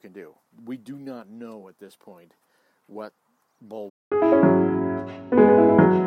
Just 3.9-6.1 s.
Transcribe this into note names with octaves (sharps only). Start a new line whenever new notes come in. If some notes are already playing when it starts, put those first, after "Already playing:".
G#4
E4
C#4
F#3
B3
G#3
B3
E4
E4
F#3